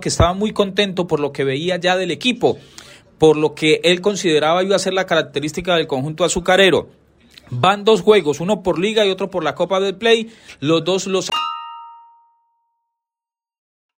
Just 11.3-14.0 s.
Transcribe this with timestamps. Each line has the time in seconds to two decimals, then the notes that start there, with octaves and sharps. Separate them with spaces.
11.32 A#5 D#6 E6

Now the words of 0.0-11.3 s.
que estaba muy contento por lo que veía ya del equipo, por lo que él consideraba iba a ser la característica del conjunto azucarero. Van dos juegos, uno por liga y otro por la Copa del Play. Los dos los